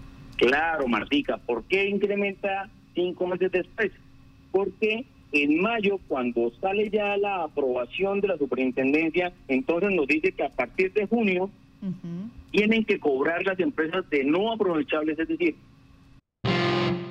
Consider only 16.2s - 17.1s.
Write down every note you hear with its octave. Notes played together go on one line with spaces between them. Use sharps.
C2 F3